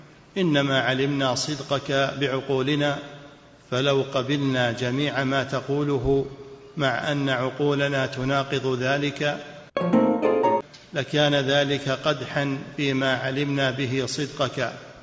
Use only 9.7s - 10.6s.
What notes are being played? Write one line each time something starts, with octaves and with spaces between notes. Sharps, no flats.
F3 C#5
A3 A#3 C4 D#4
F4 G#4 A4 C5 D5 D#5
A2 G#4 C#5 A#5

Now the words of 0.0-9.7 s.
إنما علمنا صدقك بعقولنا فلو قبلنا جميع ما تقوله مع أن عقولنا تناقض ذلك